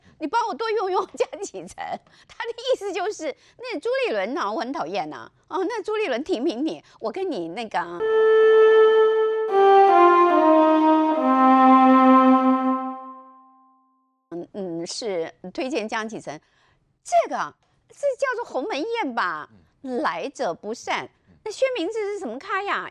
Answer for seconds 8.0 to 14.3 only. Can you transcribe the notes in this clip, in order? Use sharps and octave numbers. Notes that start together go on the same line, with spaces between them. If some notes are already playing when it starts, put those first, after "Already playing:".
Already playing: A4
G4
F4
D#4
C4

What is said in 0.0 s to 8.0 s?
你帮我多用用江启臣。他的意思就是，那朱立伦呢，我很讨厌呐。哦，那朱立伦提名你，我跟你那个，